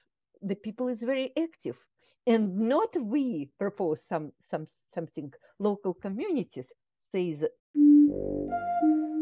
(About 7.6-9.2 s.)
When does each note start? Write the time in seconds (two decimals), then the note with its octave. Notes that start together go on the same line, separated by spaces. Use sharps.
7.76 D4
8.07 G1
8.50 F5
8.82 D#4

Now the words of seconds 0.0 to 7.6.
the people is very active, and not we propose some some something. Local communities say